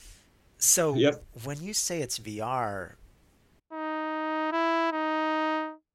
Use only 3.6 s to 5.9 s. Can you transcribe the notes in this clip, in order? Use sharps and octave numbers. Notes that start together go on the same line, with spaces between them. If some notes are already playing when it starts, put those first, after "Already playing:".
D#4
E4
D#4